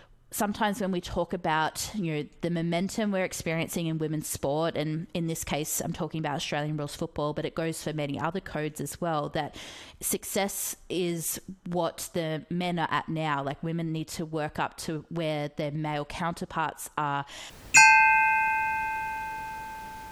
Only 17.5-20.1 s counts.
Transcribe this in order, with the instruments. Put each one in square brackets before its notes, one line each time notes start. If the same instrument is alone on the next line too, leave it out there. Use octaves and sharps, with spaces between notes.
[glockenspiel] A5 G6 C7 D#7 E7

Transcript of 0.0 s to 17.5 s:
sometimes when we talk about you know the momentum we're experiencing in women's sport and in this case I'm talking about Australian rules football but it goes for many other codes as well that success is what the men are at now. Like women need to work up to where their male counterparts are.